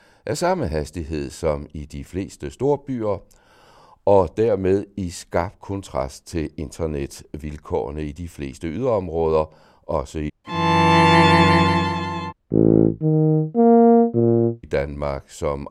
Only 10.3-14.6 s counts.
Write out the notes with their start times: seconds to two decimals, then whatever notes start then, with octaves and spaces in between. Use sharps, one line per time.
10.50 F#2 E3 F4 A5 C6
12.52 A1
13.02 D#3
13.56 A#3
14.14 A#2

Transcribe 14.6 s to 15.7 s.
Danmark, som